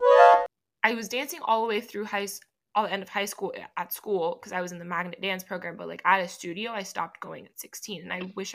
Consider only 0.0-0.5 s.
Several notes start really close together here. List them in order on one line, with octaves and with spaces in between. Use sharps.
B4 C#5 D#5 A5 F5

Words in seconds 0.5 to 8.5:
I was dancing all the way through high all the end of high school eh, at school because I was in the magnet dance program but like at a studio I stopped going at 16 and I wish